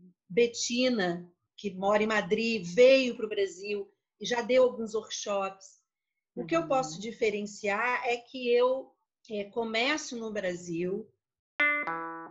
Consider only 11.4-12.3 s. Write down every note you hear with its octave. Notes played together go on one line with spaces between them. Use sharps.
D4
E3